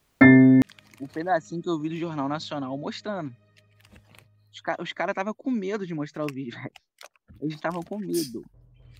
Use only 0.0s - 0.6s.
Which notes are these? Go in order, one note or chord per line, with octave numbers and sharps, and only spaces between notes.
C3 A6 C7